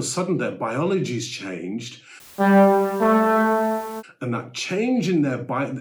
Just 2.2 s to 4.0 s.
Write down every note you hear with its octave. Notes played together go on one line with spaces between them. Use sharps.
G3
A3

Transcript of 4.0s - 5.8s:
and that change in their bi-